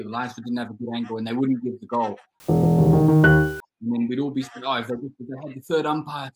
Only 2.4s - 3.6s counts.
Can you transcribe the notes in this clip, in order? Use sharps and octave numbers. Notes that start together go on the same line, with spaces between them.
E1
E1
D#2
D#3
D#3
D#2 F#6